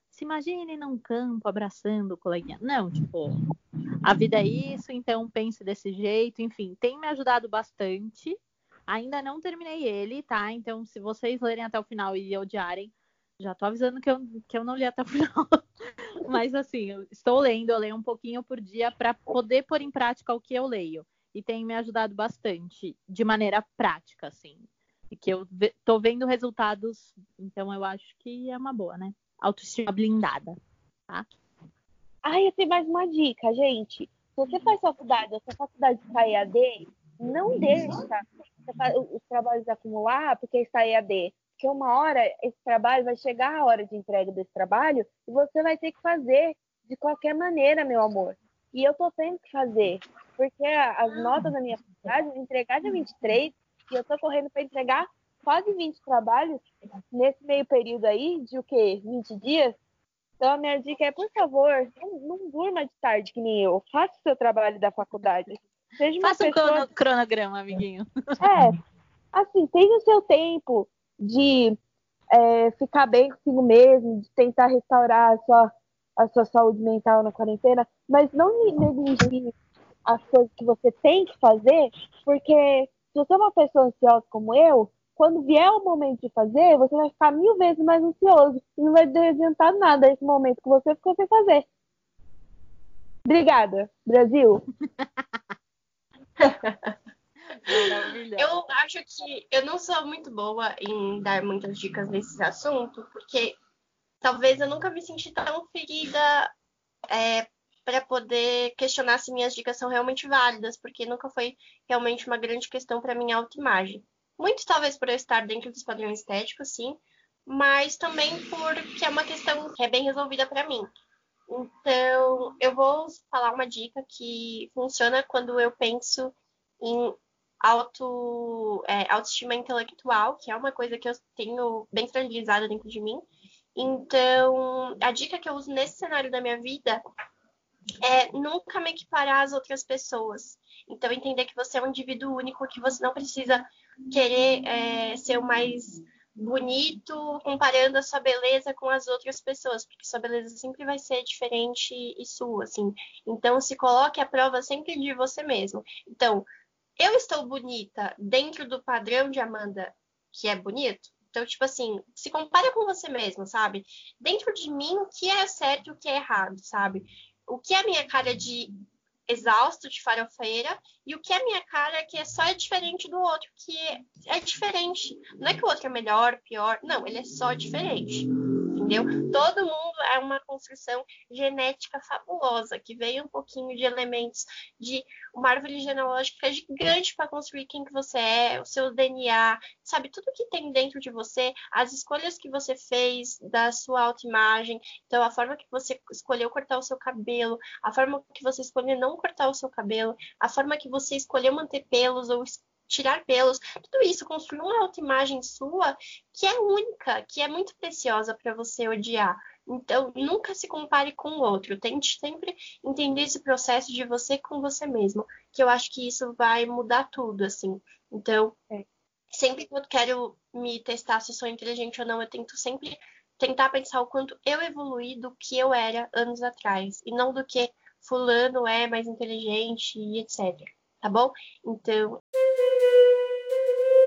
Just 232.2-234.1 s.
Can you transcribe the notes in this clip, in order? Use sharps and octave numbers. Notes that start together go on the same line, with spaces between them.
C5
B4
B4
C5
B4
B4
C5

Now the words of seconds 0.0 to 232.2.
se imagine num campo abraçando o coleguinha. Não, tipo, a vida é isso, então pense desse jeito. Enfim, tem me ajudado bastante. Ainda não terminei ele, tá? Então, se vocês lerem até o final e odiarem, já tô avisando que eu, que eu não li até o final. Mas assim, eu estou lendo, eu leio um pouquinho por dia para poder pôr em prática o que eu leio. E tem me ajudado bastante, de maneira prática, assim. E que eu tô vendo resultados, então eu acho que é uma boa, né? Autoestima blindada, tá? Ah, eu tenho mais uma dica, gente. Se você faz faculdade, a sua faculdade está EAD, não deixa os trabalhos acumular porque está EAD. Porque uma hora esse trabalho vai chegar a hora de entrega desse trabalho e você vai ter que fazer de qualquer maneira, meu amor. E eu tô tendo que fazer, porque as notas da minha faculdade entregar dia 23 e eu tô correndo para entregar quase 20 trabalhos nesse meio período aí, de o quê? 20 dias? Então a minha dica é, por favor, não, não durma de tarde que nem eu. Faça o seu trabalho da faculdade. Seja uma Faça pessoa... um cronograma, amiguinho. É, assim, tenha o seu tempo de é, ficar bem consigo mesmo, de tentar restaurar a sua, a sua saúde mental na quarentena, mas não negligir as coisas que você tem que fazer, porque se você é uma pessoa ansiosa como eu, quando vier o momento de fazer, você vai ficar mil vezes mais ansioso e não vai adiantar nada esse momento que você ficou sem fazer. Obrigada, Brasil. eu acho que eu não sou muito boa em dar muitas dicas nesse assunto, porque talvez eu nunca me senti tão ferida é, para poder questionar se minhas dicas são realmente válidas, porque nunca foi realmente uma grande questão para minha autoimagem. Muito talvez por eu estar dentro dos padrões estéticos, sim, mas também porque é uma questão que é bem resolvida para mim. Então, eu vou falar uma dica que funciona quando eu penso em auto, é, autoestima intelectual, que é uma coisa que eu tenho bem fragilizada dentro de mim. Então, a dica que eu uso nesse cenário da minha vida é nunca me equiparar às outras pessoas. Então, entender que você é um indivíduo único, que você não precisa querer é, ser o mais bonito comparando a sua beleza com as outras pessoas, porque sua beleza sempre vai ser diferente e sua, assim. Então, se coloque à prova sempre de você mesmo. Então, eu estou bonita dentro do padrão de Amanda que é bonito? Então, tipo assim, se compara com você mesmo, sabe? Dentro de mim, o que é certo e o que é errado, sabe? O que é a minha cara de exausto, de farofeira, e o que é minha cara que é só é diferente do outro, que é, é diferente. Não é que o outro é melhor, pior, não, ele é só diferente entendeu? Todo mundo é uma construção genética fabulosa, que veio um pouquinho de elementos de uma árvore genealógica gigante para construir quem que você é, o seu DNA, sabe? Tudo que tem dentro de você, as escolhas que você fez da sua autoimagem, então a forma que você escolheu cortar o seu cabelo, a forma que você escolheu não cortar o seu cabelo, a forma que você escolheu manter pelos ou tirar pelos, tudo isso, construir uma autoimagem sua que é única, que é muito preciosa para você odiar. Então, nunca se compare com o outro. Tente sempre entender esse processo de você com você mesmo, que eu acho que isso vai mudar tudo, assim. Então, é. sempre que eu quero me testar se eu sou inteligente ou não, eu tento sempre tentar pensar o quanto eu evoluí do que eu era anos atrás, e não do que fulano é mais inteligente e etc tá bom? Então